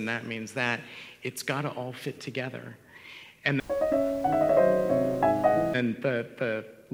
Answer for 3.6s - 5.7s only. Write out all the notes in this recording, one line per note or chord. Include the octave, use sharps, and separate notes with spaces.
C#5
D#5
C#4 C#5 E5
D#3 F#5
E5
D#5
C#5 E5
F#3 C5 D#5
C3 C#5 E5
G#2 E5 G#5
D#5 F#5
E3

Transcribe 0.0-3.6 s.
and that means that. It's got to all fit together. And